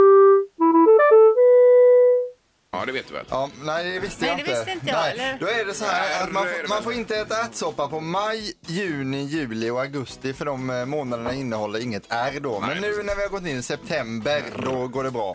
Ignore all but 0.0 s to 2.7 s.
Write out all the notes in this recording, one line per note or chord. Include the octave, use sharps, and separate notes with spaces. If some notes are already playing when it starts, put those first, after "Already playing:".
Already playing: G4
E4
E4
A4
D5
A4
B4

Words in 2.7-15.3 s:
ja, det vet du väl. Ja, nej, det visste Nej, jag det inte. visste inte jag, nej, eller? Då är det så här att man, Där är det får, man väl. får inte äta ärtsoppa på maj, juni, juli och augusti för de eh, månaderna innehåller inget R då. Nej, Men nu precis. när vi har gått in i september, då går det bra.